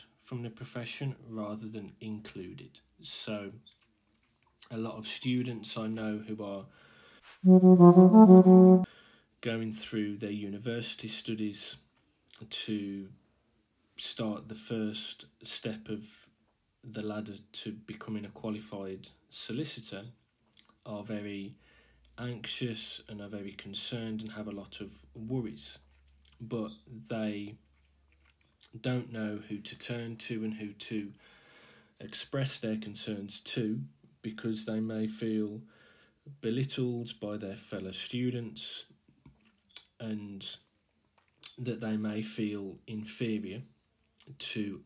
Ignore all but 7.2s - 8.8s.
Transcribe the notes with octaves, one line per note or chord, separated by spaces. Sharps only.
F#3
F#3
F3
F#3
A3
F#3
F#3